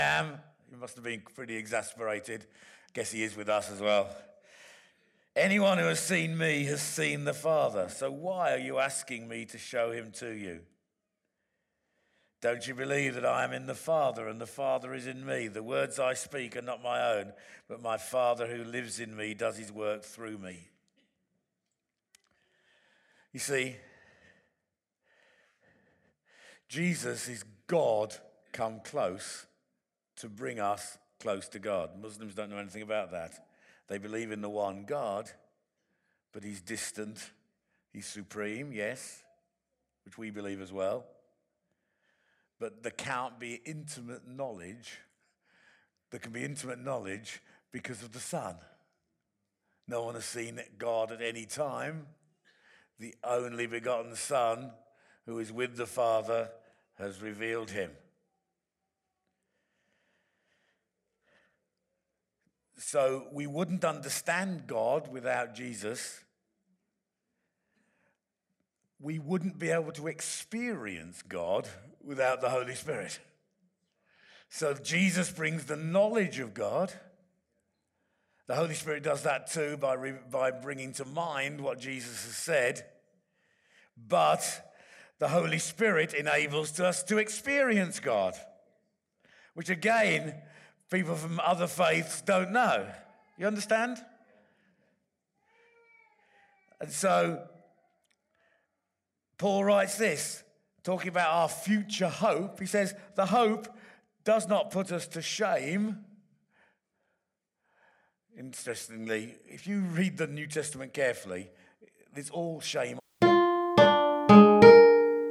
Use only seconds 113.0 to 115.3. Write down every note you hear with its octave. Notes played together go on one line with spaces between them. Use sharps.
F4
D4
G#3
A#4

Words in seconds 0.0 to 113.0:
am? He must have been pretty exasperated. Guess he is with us as well. Anyone who has seen me has seen the Father. So why are you asking me to show him to you? Don't you believe that I am in the Father and the Father is in me? The words I speak are not my own, but my Father who lives in me does his work through me. You see, Jesus is God come close to bring us close to God. Muslims don't know anything about that. They believe in the one God, but he's distant, he's supreme, yes, which we believe as well. But there can't be intimate knowledge. There can be intimate knowledge because of the Son. No one has seen God at any time the only begotten Son, who is with the Father, has revealed him. So we wouldn't understand God without Jesus. We wouldn't be able to experience God without the Holy Spirit. So Jesus brings the knowledge of God. The Holy Spirit does that too by, re- by bringing to mind what Jesus has said. but the Holy Spirit enables us to experience God, which again, people from other faiths don't know. You understand? And so, Paul writes this, talking about our future hope. He says, The hope does not put us to shame. Interestingly, if you read the New Testament carefully, there's all shame